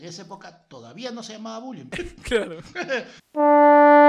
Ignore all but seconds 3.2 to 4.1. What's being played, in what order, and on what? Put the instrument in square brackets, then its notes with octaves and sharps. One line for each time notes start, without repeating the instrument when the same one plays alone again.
[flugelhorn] D4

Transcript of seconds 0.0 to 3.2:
en esa época todavía no se llamaba bullying. Claro.